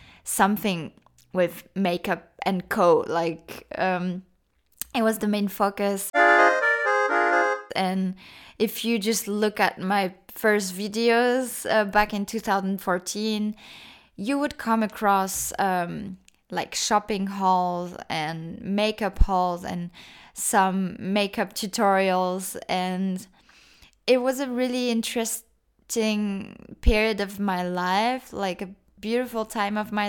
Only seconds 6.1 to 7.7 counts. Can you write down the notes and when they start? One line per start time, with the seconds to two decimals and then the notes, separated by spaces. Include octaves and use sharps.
6.14 D4 F4 G#4 D5 F5
6.27 F5
6.38 C5 D#5
6.61 A#4 D5
6.78 D5
6.85 G#4 C5
7.09 D4 F4 G#4 A#4
7.32 G#4 C5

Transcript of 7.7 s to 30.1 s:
And if you just look at my first videos uh, back in 2014, you would come across um, like shopping hauls and makeup hauls and some makeup tutorials. And it was a really interesting period of my life like a beautiful time of my